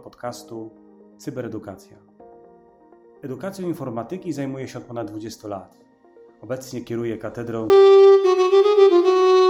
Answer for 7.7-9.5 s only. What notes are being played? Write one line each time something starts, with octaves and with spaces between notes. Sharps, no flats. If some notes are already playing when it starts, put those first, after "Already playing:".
Already playing: G4
F#4
F#4
G4
G#4
G4
F4
F#4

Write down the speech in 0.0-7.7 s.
podcastu Cyberedukacja. Edukacją informatyki zajmuję się od ponad 20 lat. Obecnie kieruję Katedrą